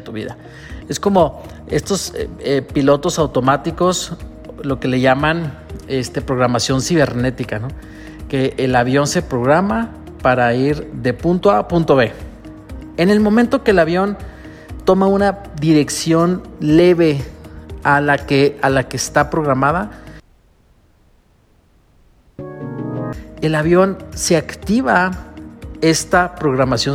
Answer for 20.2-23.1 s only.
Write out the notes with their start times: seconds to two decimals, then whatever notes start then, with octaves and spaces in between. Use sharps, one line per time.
22.39 D3 G#3 D4 F#4 C#5
22.60 B2 D3 A#3 B3 C#4 A#4
22.78 B2 F#3 B3 D#4 E4 G#4
22.93 B2 E3 D#4 G#4 C5 D#5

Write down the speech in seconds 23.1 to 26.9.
el avión se activa esta programación